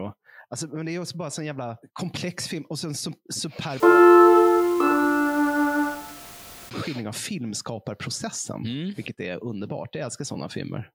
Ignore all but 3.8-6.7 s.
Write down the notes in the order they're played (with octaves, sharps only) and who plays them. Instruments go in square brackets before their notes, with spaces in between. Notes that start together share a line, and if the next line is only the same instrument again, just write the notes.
[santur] F4 [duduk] A4
[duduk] D4 [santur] E6